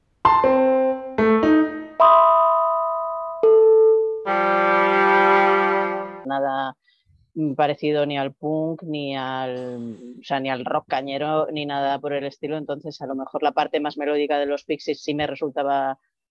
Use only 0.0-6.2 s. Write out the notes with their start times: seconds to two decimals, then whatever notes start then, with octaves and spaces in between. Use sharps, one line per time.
0.25 A5 C6
0.44 C4
1.18 A3
1.43 D#4
2.00 E5 B5 C6 D#6
3.43 A4
4.27 F3 G3